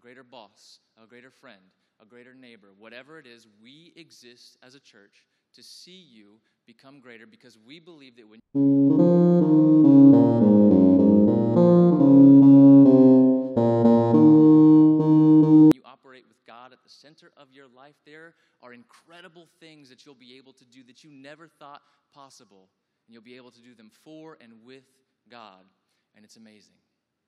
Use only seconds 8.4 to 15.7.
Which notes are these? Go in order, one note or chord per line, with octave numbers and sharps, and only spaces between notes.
C#3
D#3
F3
D#3
C#3
A#2
G#2
F#2
G#2
A#2
F3
D#3
C#3
C#3
C3
A#2
A#2
D#3
D#3
D#3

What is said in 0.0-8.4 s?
greater boss, a greater friend, a greater neighbor, whatever it is, we exist as a church to see you become greater because we believe that when